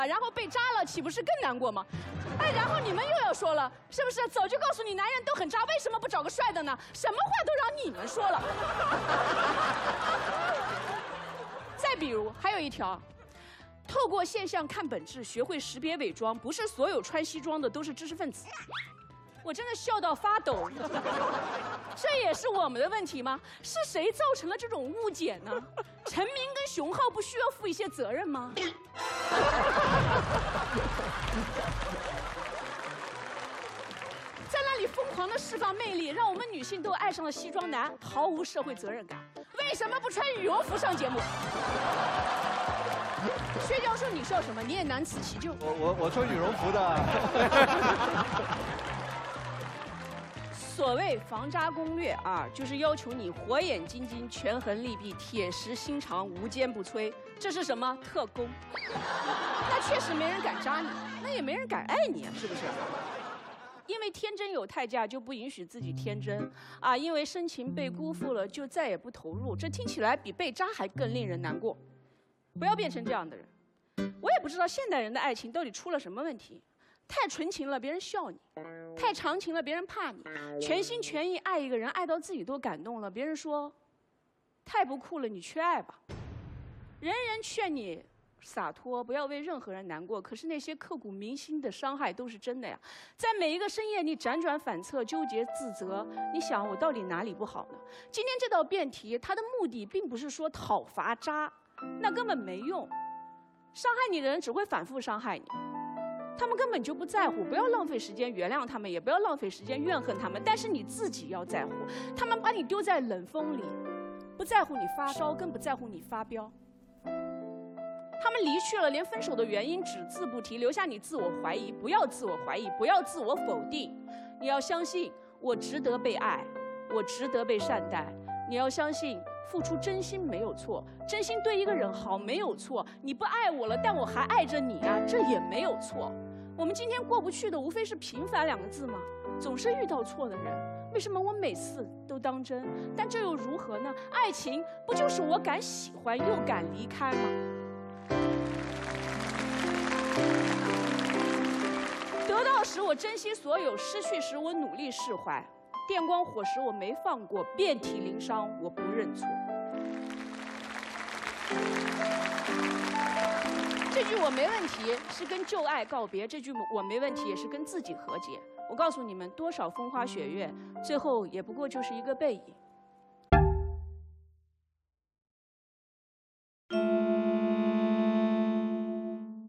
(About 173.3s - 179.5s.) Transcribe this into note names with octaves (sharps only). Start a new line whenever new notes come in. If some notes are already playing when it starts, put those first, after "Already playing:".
A1 D#2 G4 F5 G#5 A5
G#3 A3 F4 E5